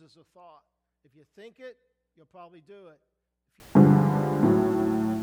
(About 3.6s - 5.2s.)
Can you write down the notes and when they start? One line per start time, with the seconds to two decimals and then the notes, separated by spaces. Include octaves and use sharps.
3.75 G2 D3 F3 G#3
4.43 A2 F#3